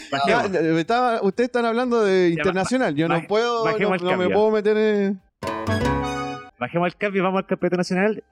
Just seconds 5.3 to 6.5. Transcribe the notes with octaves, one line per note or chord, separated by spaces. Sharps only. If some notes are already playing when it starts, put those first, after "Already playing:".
F#2 A2
B1 G2 A3 G#6
C#2 C#3 B3
F#5 D#6